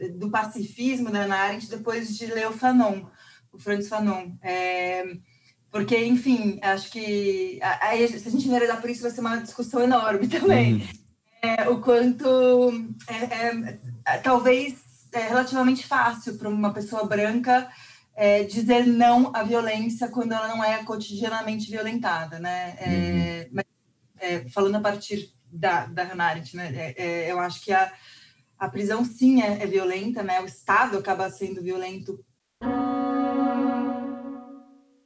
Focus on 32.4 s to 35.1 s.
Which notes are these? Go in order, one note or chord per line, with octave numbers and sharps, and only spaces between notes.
B3 C#4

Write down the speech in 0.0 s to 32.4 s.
do pacifismo da Hannah Arendt depois de ler o Fanon, o Franz Fanon. É, porque, enfim, acho que aí, se a gente enveredar por isso, vai ser uma discussão enorme também. Uhum. É, o quanto é, é, é talvez é relativamente fácil para uma pessoa branca é, dizer não à violência quando ela não é cotidianamente violentada, né? É, uhum. Mas, é, falando a partir da, da Hannah Arendt, né? eu acho que a, a prisão sim é, violenta, né? O Estado acaba sendo violento